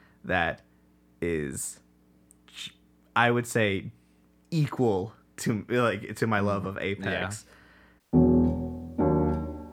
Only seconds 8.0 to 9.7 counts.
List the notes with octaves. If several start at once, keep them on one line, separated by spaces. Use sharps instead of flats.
E1 E2 B2 F#3
D#2 D#3 F#3 A#3 D4